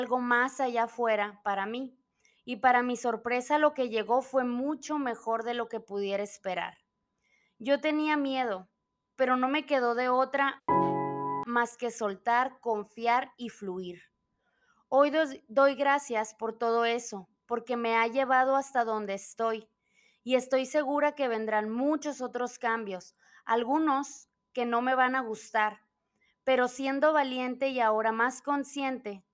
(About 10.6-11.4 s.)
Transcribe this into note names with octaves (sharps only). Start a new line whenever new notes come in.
C#3 F#3 C#4 E4 G#5 B5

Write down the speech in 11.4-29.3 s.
más que soltar, confiar y fluir. Hoy doy gracias por todo eso, porque me ha llevado hasta donde estoy y estoy segura que vendrán muchos otros cambios, algunos que no me van a gustar, pero siendo valiente y ahora más consciente,